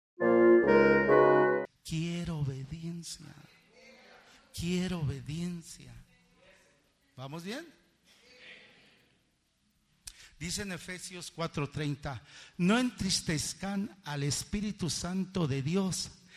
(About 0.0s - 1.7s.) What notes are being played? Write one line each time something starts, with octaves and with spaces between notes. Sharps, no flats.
A#2 F3 A#3 F4
C#2 C#3 G#3 D#4 A#4
C#3 G#3 D#4 F#4 B4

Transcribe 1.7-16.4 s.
quiero obediencia. Quiero obediencia. ¿Vamos bien? Dice en Efesios 4:30, no entristezcan al Espíritu Santo de Dios